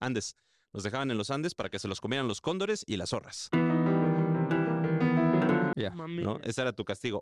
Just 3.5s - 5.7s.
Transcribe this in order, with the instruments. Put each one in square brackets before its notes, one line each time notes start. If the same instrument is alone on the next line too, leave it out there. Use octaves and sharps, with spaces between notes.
[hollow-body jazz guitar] E3 [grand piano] B3
[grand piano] D#4
G3
D#3
G3
C3
[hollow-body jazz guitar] E3 [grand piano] G3
[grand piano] A#3
D#3
B3
E4
F#3
[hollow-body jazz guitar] D#3
[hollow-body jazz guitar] D3 [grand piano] F3